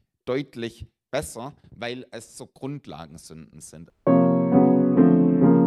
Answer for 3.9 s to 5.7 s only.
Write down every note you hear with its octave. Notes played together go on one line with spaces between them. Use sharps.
C3 F3 A#3 C#5
C#3 F#3 B3
D3 F3 A3 C4
C#3 F3 A#3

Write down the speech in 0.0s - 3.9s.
deutlich besser, weil es so Grundlagensünden sind.